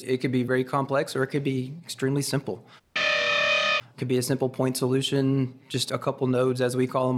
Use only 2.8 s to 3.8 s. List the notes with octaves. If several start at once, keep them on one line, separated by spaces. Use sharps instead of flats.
D5 D#5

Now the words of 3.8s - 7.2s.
It could be a simple point solution, just a couple nodes as we call them